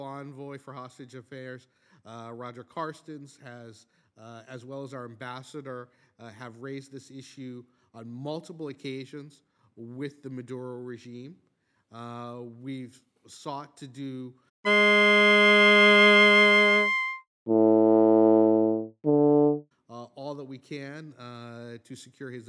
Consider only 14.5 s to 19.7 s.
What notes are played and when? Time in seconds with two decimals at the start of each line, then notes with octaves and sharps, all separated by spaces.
14.66 G#3 C6
17.49 A2
19.05 D3